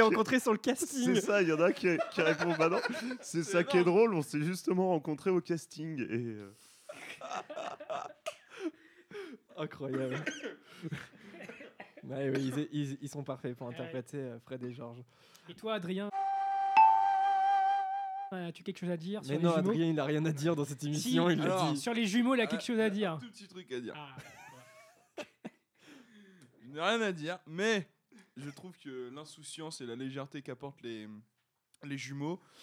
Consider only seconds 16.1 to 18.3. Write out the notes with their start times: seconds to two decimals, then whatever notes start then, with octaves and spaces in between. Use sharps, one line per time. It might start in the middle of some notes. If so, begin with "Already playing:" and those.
16.11 G5
16.77 A5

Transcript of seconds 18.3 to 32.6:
as-tu quelque chose à dire Mais sur non, les jumeaux Adrien, il a rien à dire dans cette Si, émission, il l'a alors, dit. Sur les jumeaux, il a quelque chose à dire. Un tout petit truc à dire. Ah. Je n'ai rien à dire, mais je trouve que l'insouciance et la légèreté qu'apportent les, les jumeaux